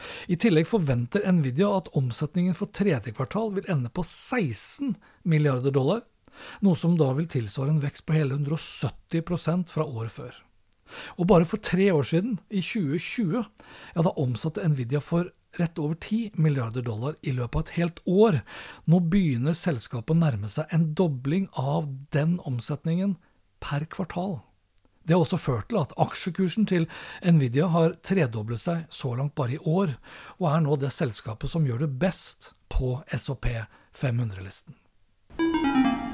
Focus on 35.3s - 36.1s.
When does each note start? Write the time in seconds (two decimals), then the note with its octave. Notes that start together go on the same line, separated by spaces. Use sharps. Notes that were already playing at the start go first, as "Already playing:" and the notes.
35.39 E4
35.54 D#4
35.64 C#4
35.75 C4
35.85 A#3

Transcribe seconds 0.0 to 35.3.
I tillegg forventer Nvidia at omsetningen for tredje kvartal vil ende på 16 milliarder dollar, noe som da vil tilsvare en vekst på hele 170% fra året før. Og bare for tre år siden, i 2020, ja, da omsatte Nvidia for rett over 10 milliarder dollar i løpet av et helt år. Nå begynner selskapet å nærme seg en dobling av den omsetningen per kvartal. Det har også ført til at aksjekursen til Nvidia har tredoblet seg så langt bare i år, og er nå det selskapet som gjør det best på SOP 500-listen.